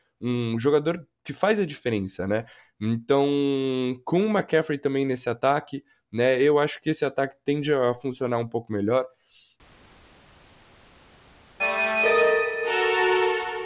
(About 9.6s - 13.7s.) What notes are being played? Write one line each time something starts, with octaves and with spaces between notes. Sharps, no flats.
G3 A3 D#7
A4 A#4 D#5 A6
F#4 A4 A#4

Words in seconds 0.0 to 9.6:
um jogador que faz a diferença, né? Então, com o McCaffrey também nesse ataque, né? Eu acho que esse ataque tende a funcionar um pouco melhor.